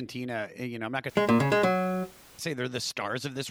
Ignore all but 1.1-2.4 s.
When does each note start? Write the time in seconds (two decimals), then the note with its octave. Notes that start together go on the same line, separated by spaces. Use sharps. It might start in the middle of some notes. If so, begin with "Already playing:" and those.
1.17 G#3
1.29 A#2
1.40 C#3
1.52 G#3
1.63 F#3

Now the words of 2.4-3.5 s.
say they're the stars of this